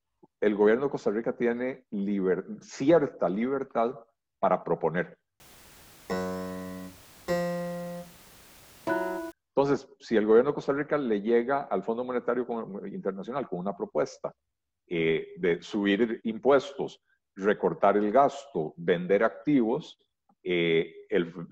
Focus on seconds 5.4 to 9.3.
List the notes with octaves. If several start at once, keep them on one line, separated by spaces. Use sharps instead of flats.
F#2
F3
F#3 E4 F4 E5 B5 F#6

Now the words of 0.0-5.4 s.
el gobierno de Costa Rica tiene cierta libertad para proponer.